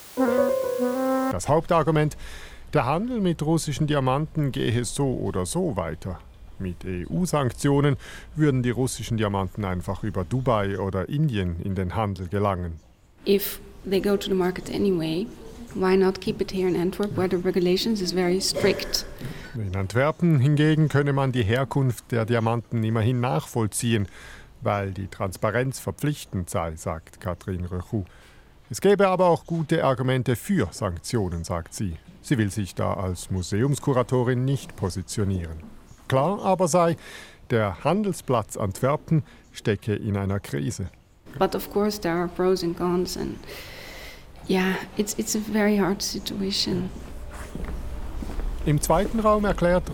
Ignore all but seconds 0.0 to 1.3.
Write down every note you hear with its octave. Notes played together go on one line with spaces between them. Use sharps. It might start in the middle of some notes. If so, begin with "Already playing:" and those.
C4 B4
A#3 C5
B3 C#5
C5
B4
B3
C4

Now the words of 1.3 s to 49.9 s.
Das Hauptargument, der Handel mit russischen Diamanten gehe so oder so weiter. Mit EU-Sanktionen würden die russischen Diamanten einfach über Dubai oder Indien in den Handel gelangen. If they go to the market anyway, why not keep it here in Antwerp where the regulations is very strict? In Antwerpen hingegen könne man die Herkunft der Diamanten immerhin nachvollziehen, weil die Transparenz verpflichtend sei, sagt Katrin Rechou. Es gäbe aber auch gute Argumente für Sanktionen, sagt sie. Sie will sich da als Museumskuratorin nicht positionieren. Klar aber sei, der Handelsplatz Antwerpen stecke in einer Krise. But of course there are pros and cons and yeah, it's it's a very hard situation. Im zweiten Raum erklärt